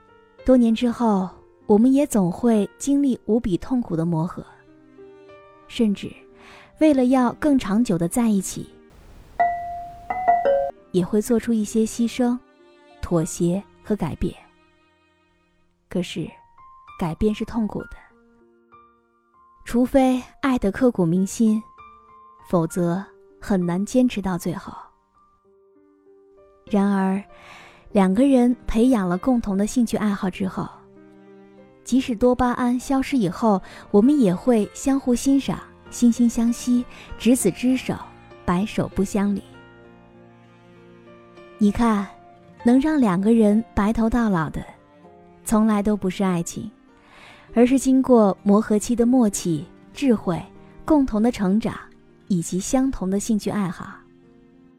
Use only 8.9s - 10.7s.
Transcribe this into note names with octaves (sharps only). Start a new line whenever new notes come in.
F5
F#5
F5
C#5